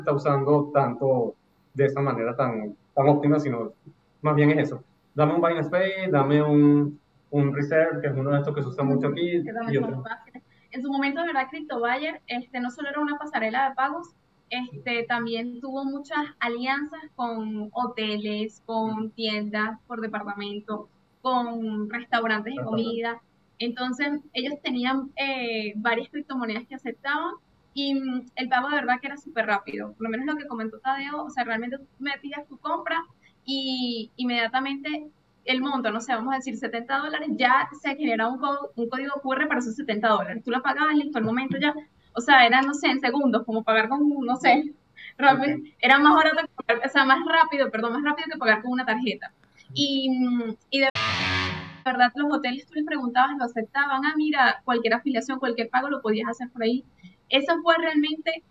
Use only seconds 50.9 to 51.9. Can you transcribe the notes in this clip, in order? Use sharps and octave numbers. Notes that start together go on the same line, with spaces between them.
A2
F2
F#2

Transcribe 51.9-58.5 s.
verdad los hoteles tú les preguntabas, lo aceptaban, ah, mira, cualquier afiliación, cualquier pago lo podías hacer por ahí eso fue realmente